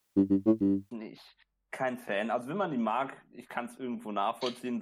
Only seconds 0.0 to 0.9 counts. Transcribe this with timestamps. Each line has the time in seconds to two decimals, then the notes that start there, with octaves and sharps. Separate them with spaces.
0.16 G2
0.30 G2
0.46 A2
0.61 G2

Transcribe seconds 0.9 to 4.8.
nicht. Kein Fan. Also wenn man ihn mag, ich kann es irgendwo nachvollziehen,